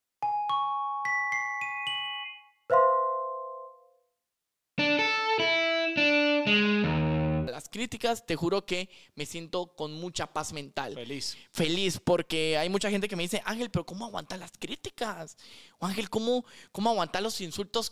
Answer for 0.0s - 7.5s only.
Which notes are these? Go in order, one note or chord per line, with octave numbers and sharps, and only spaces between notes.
G#5
C#6
B6
C7
D#7
F#7
B4 C5 E5 F5 C6
D4
A4
E4
D4
G#3
D#2